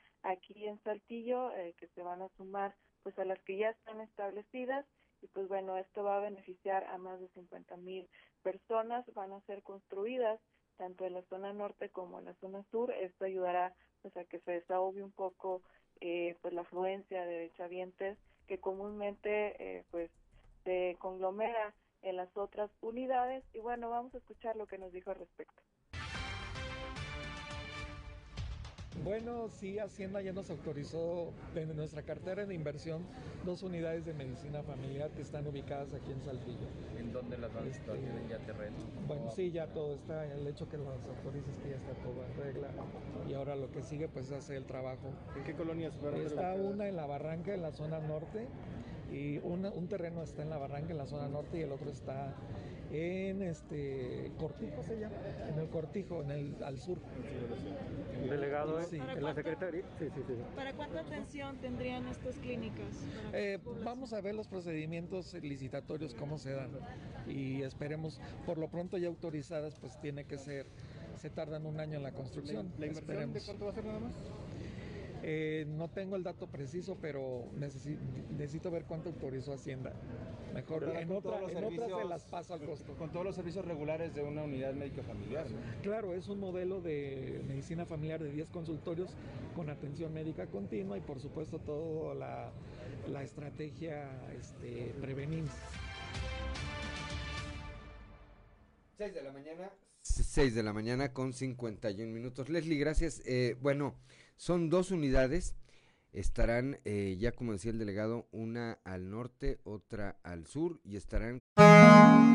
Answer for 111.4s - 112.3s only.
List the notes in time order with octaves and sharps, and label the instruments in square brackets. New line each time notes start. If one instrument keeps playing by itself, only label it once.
[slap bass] E3 [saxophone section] G#3
[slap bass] A#3
C#4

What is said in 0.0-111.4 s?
aquí en Saltillo, eh, que se van a sumar pues a las que ya están establecidas. Y pues bueno, esto va a beneficiar a más de 50 mil personas, van a ser construidas tanto en la zona norte como en la zona sur, esto ayudará pues a que se desahogue un poco eh, pues la afluencia de derechohabientes que comúnmente pues se conglomera en las otras unidades. Y bueno, vamos a escuchar lo que nos dijo al respecto. Bueno, sí, Hacienda ya nos autorizó de nuestra cartera de inversión dos unidades de medicina familiar que están ubicadas aquí en Saltillo. ¿En dónde las van a estar? Este, ¿Tienen ya terreno? Bueno, sí, ya todo está, el hecho que las autorices que ya está todo en regla y ahora lo que sigue pues es hacer el trabajo. ¿En qué colonias? Está una en la Barranca, en la zona norte, y un terreno está en la barranca en la zona norte y el otro está en este Cortijo se llama, en el Cortijo, en el al sur. Delegado sí, en la secretaría. Sí, sí, sí. ¿Para cuánta atención tendrían estas clínicas? Eh, vamos a ver los procedimientos licitatorios cómo se dan y esperemos, por lo pronto ya autorizadas, pues tiene que ser, se tardan un año en la construcción. ¿La, inversión de cuánto va a ser nada más? Eh, no tengo el dato preciso, pero necesito, ver cuánto autorizó Hacienda. Mejor en, otra, se las paso al costo. Con todos los servicios regulares de una unidad médica familiar. Claro, es un modelo de medicina familiar de 10 consultorios con atención médica continua y por supuesto toda la, la estrategia este, prevenir. 6 de la mañana. 6 de la mañana con 51 minutos. Leslie, gracias. Eh, bueno, son dos unidades, estarán, eh, ya como decía el delegado, una al norte, otra al sur, y estarán